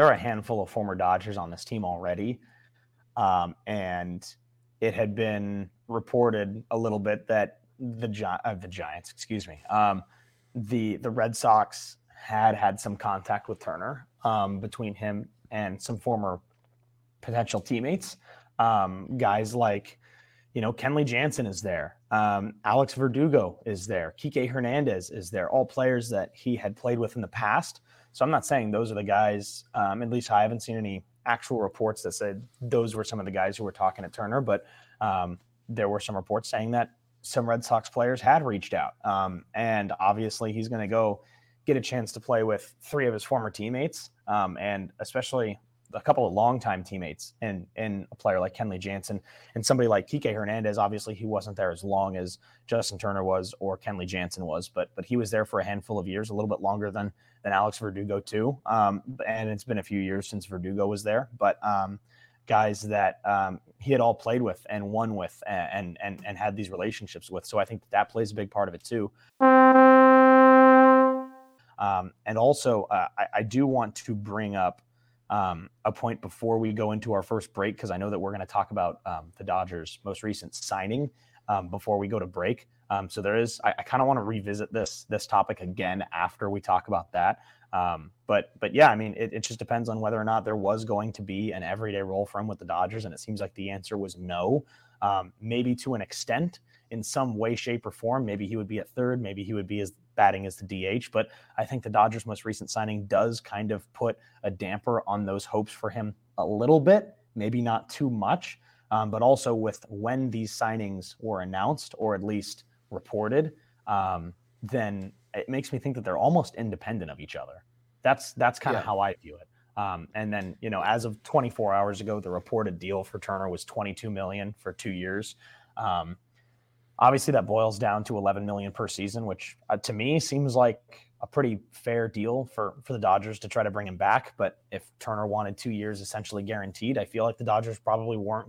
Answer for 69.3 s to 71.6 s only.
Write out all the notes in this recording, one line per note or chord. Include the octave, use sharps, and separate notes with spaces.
C4
C4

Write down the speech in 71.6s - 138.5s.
Um, and also, uh, I, I do want to bring up um, a point before we go into our first break because I know that we're going to talk about um, the Dodgers' most recent signing um, before we go to break. Um, so there is, I, I kind of want to revisit this this topic again after we talk about that. Um, but but yeah, I mean, it, it, just depends on whether or not there was going to be an everyday role for him with the Dodgers, and it seems like the answer was no. Um, maybe to an extent, in some way, shape, or form. Maybe he would be at third. Maybe he would be as batting as the DH. But I think the Dodgers' most recent signing does kind of put a damper on those hopes for him a little bit. Maybe not too much, um, but also with when these signings were announced or at least reported, um, then it makes me think that they're almost independent of each other. That's that's kind of yeah. how I view it. Um, and then you know, as of 24 hours ago, the reported deal for Turner was 22 million for two years. Um, Obviously, that boils down to 11 million per season, which uh, to me seems like a pretty fair deal for for the Dodgers to try to bring him back. But if Turner wanted two years essentially guaranteed, I feel like the Dodgers probably weren't